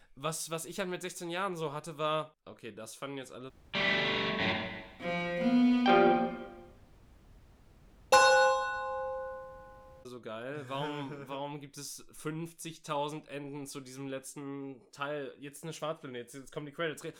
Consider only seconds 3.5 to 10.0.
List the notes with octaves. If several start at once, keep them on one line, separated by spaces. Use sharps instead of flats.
G3 A3
F#2 A2
F3
A#3 B3
F3 G3 G5
C5 G#5 C6 F#6